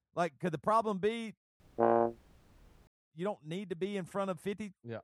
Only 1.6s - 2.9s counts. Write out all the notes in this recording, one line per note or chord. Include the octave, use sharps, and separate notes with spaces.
A#2